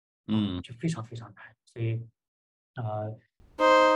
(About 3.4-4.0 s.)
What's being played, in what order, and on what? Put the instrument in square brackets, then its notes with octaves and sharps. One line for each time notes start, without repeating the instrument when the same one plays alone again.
[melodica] D#4 [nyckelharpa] C5